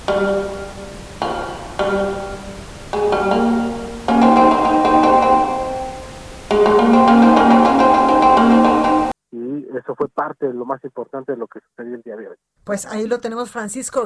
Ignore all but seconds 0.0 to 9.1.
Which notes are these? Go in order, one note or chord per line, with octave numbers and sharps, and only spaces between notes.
G3
F3
G3
G#3
G3
A#3
A#3 C#4
C4 D#4
C4 D#4
C4 D#4
C4 D#4
C4 D#4
C4 D#4
C4
G#3
G#3
A#3
C4
A#3 C#4
C4 D#4
A#3 C#4
C4 D#4
C#4 F4
C4 D#4
C#4 F4
C4 D#4
C4
A#3 C#4
C4 D#4
C4 D#4
C4 D#4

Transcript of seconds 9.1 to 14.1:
y eso fue parte de lo más importante de lo que sucedió el día de hoy. Pues ahí lo tenemos, Francisco.